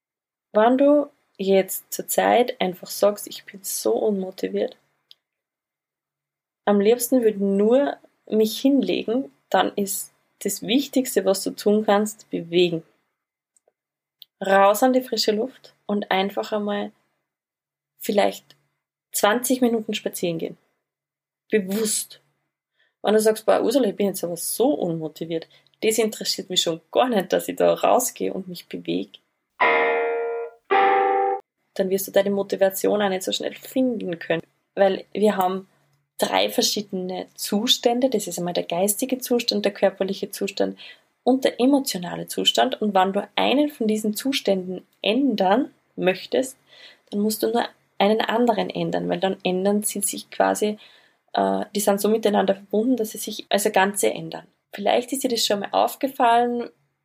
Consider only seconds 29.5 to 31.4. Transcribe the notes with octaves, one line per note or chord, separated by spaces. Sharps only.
A#4 C#5 D#5 F5 A5 B5
G4 G#4 B4 G5 A5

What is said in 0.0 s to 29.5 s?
Wenn du jetzt zurzeit einfach sagst, ich bin so unmotiviert, am liebsten würde nur mich hinlegen, dann ist das Wichtigste, was du tun kannst, bewegen. Raus an die frische Luft und einfach einmal vielleicht 20 Minuten spazieren gehen. Bewusst. Wenn du sagst, boah, Ursula, ich bin jetzt aber so unmotiviert, das interessiert mich schon gar nicht, dass ich da rausgehe und mich bewege,